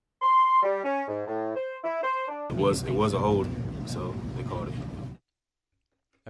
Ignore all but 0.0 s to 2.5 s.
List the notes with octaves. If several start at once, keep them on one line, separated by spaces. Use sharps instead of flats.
C6
G3
C#4
G#2
A2
C5
E4
C5
D4